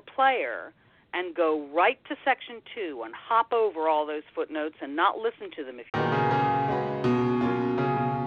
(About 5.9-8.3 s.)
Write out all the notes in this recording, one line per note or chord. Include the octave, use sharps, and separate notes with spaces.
A#2 D#3 F#3 B3 D#4 G#4
C#3
C#3
G#3 C#4 F#4 B4
B2
F#3 A#3 C#4 F4
C#3
B2